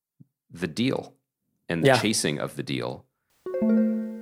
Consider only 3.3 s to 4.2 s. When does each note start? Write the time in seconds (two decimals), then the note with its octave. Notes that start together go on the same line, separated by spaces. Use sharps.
3.46 F#4
3.54 C5
3.62 A3
3.69 A#4
3.77 C5